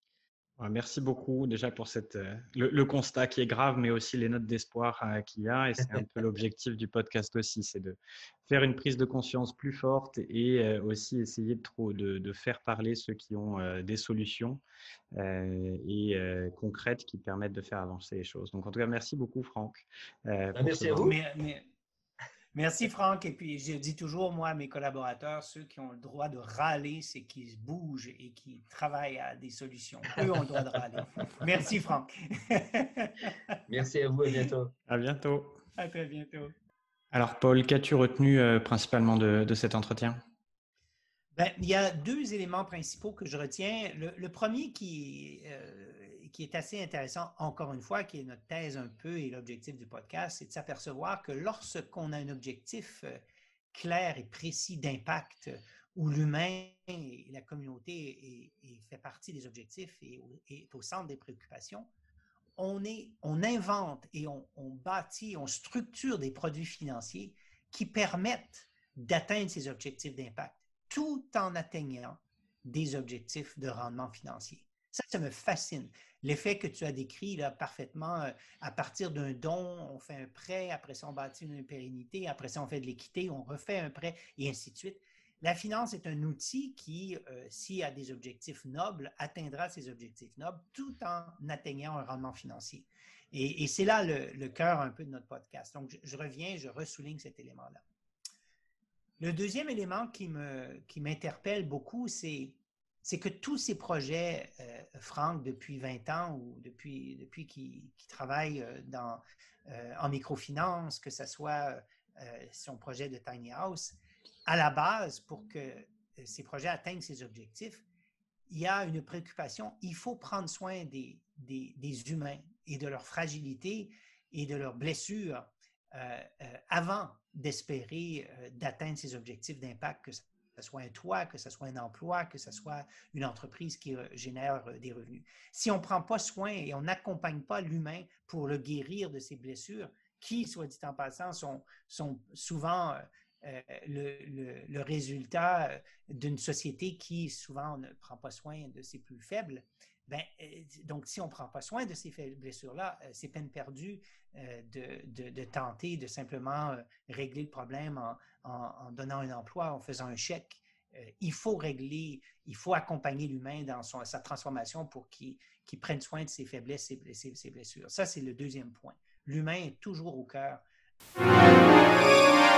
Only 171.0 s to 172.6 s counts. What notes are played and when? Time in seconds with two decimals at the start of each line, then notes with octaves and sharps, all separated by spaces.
171.14 G2 A#2 F3 C4 F4 F#4
171.52 D4 D#4 G#4
171.86 C#5 D6 D#7
172.25 D4 F5 G5 A#5 C6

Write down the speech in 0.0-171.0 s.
Merci beaucoup déjà pour cette, euh, le, constat qui est grave, mais aussi les notes d'espoir euh, qu'il y a. Et c'est un peu l'objectif du podcast aussi, c'est de faire une prise de conscience plus forte et euh, aussi essayer de, trop, de, faire parler ceux qui ont des solutions et concrètes qui permettent de faire avancer les choses. Donc en tout cas, merci beaucoup Franck. merci à vous. Merci Franck. Et puis je dis toujours, moi, à mes collaborateurs, ceux qui ont le droit de râler, c'est qu'ils bougent et qui travaillent à des solutions. Eux ont le droit de râler. Merci Franck. Merci à vous. À bientôt. À bientôt. À très bientôt. Alors Paul, qu'as-tu retenu euh, principalement de, cet entretien? Ben, il y a deux éléments principaux que je retiens. Le, premier qui, euh, qui est assez intéressant, encore une fois, qui est notre thèse un peu et l'objectif du podcast, c'est de s'apercevoir que lorsqu'on a un objectif euh, clair et précis d'impact où l'humain et la communauté fait partie des objectifs et est au centre des préoccupations, on, est, invente et on bâtit, on structure des produits financiers qui permettent d'atteindre ces objectifs d'impact tout en atteignant des objectifs de rendement financier. Ça, ça me fascine. L'effet que tu as décrit là, parfaitement, euh, à partir d'un don, on fait un prêt, après ça, on bâtit une pérennité, après ça, on fait de l'équité, on refait un prêt, et ainsi de suite. La finance est un outil qui, euh, s'il a des objectifs nobles, atteindra ces objectifs nobles tout en atteignant un rendement financier. Et, c'est là le, cœur un peu de notre podcast. Donc, je, reviens, je ressouligne cet élément-là. Le deuxième élément qui m'interpelle qui beaucoup, c'est c'est que tous ces projets, euh, Franck, depuis 20 ans ou depuis, depuis qu'il travaille euh, euh, en microfinance, que ce soit son projet de Tiny House, à la base, pour que ces projets atteignent ces objectifs, il y a une préoccupation. Il faut prendre soin des, des, humains et de leur fragilité et de leurs blessures avant d'espérer d'atteindre ces objectifs d'impact que ce soit un toit, que ce soit un emploi, que ce soit une entreprise qui euh, génère euh, des revenus. Si on ne prend pas soin et on n'accompagne pas l'humain pour le guérir de ses blessures, qui, soit dit en passant, sont, souvent euh, le, résultat d'une société qui souvent ne prend pas soin de ses plus faibles, ben, donc, si on ne prend pas soin de ces blessures-là, c'est peine perdue de, de, tenter de simplement régler le problème en, donnant un emploi, en faisant un chèque. il faut régler, il faut accompagner l'humain dans sa transformation pour qu'il prenne soin de ses faiblesses et ses, blessures. Ça, c'est le deuxième point. L'humain est toujours au cœur